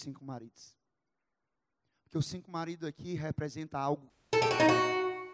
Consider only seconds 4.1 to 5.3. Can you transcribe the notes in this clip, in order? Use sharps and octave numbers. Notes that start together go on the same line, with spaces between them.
A4
G4
F#4
D#4
F#4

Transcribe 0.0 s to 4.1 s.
cinco maridos? Porque os cinco maridos aqui representa algo